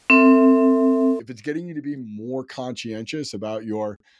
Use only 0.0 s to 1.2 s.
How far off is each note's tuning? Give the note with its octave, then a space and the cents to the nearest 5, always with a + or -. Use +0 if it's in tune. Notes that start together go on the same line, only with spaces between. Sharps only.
C4 +0 A4 +40 E5 +0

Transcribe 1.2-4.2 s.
If it's getting you to be more conscientious about your